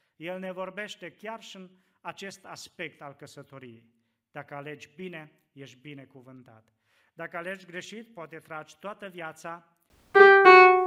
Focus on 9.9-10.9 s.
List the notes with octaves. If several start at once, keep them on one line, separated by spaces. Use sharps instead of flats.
G4
F#4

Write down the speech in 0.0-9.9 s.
El ne vorbește chiar și în acest aspect al căsătoriei. Dacă alegi bine, ești binecuvântat. Dacă alegi greșit, poate tragi toată viața